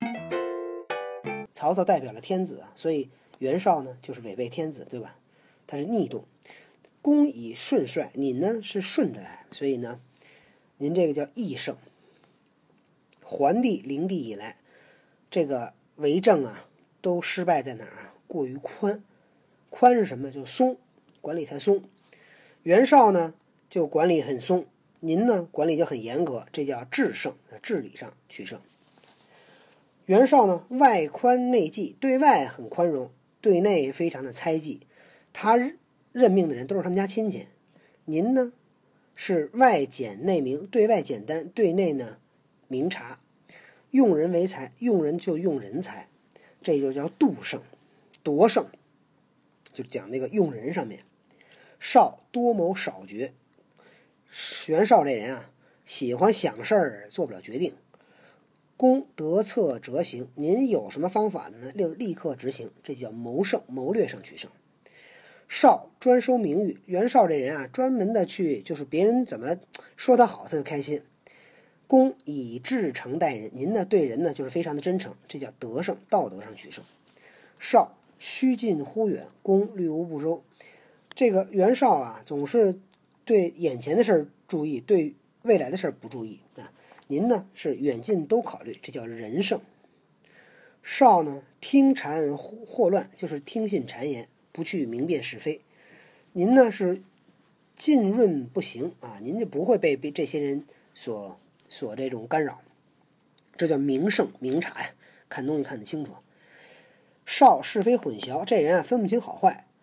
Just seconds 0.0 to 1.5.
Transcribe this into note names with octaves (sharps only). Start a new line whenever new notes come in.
A#3 F#5
E2 E5
F4 A4 A#4 C5 E5 F#5
G4 B4 D5 F#5 G#5
C#2 A4 G5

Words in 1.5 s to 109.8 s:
曹操代表了天子，所以袁绍呢就是违背天子，对吧？他是逆动。公以顺帅，你呢是顺着来，所以呢，您这个叫义胜。桓帝灵帝以来，这个为政啊，都失败在哪儿？过于宽，宽是什么？就松，管理太松。袁绍呢？就管理很松，您呢管理就很严格，这叫制胜，治理上取胜。袁绍呢外宽内忌，对外很宽容，对内非常的猜忌。他任命的人都是他们家亲戚。您呢是外简内明，对外简单，对内呢明察。用人为才，用人就用人才，这就叫度胜、夺胜，就讲那个用人上面。少多谋少决。袁绍这人啊，喜欢想事儿，做不了决定。公得策折行，您有什么方法呢？立立刻执行，这叫谋胜，谋略上取胜。少专收名誉，袁绍这人啊，专门的去，就是别人怎么说他好，他就开心。公以至诚待人，您呢对人呢就是非常的真诚，这叫德胜，道德上取胜。少虚近忽远，公虑无不周。这个袁绍啊，总是。对眼前的事儿注意，对未来的事儿不注意啊！您呢是远近都考虑，这叫仁圣。少呢听谗惑乱，就是听信谗言，不去明辨是非。您呢是浸润不行啊，您就不会被被这些人所所这种干扰。这叫明圣明察呀，看东西看得清楚。少是非混淆，这人啊分不清好坏。